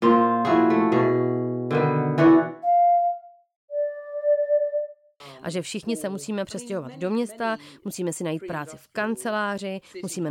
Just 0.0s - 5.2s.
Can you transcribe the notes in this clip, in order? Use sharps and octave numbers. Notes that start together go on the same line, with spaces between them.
A#2 F4 C5
F3 E4 F#4 G#4
A3
B2 G#4
D3 D#3 B3
E3 F#4 D5 F#5
F5
D5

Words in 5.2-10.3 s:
A že všichni se musíme přestěhovat do města, musíme si najít práci v kanceláři, musíme